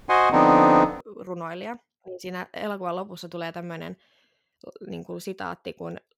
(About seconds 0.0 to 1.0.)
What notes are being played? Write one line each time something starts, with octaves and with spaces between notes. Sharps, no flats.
F#4 C5 D#5 F#5 G#5 C6
D3 F3 B3 C4 D4 D#4